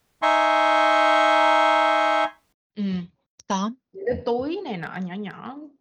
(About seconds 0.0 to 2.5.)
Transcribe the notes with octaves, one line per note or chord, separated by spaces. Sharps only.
D#4 E5 G#5 A#5 C6 C#6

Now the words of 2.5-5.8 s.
Ừm. đó cái túi này nọ nhỏ nhỏ